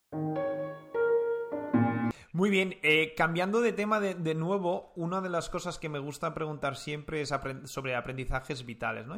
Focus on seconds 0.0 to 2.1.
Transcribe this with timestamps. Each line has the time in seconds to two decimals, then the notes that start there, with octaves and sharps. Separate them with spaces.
0.12 D#3
0.36 C#5
0.94 A#4
1.52 D4
1.74 A#2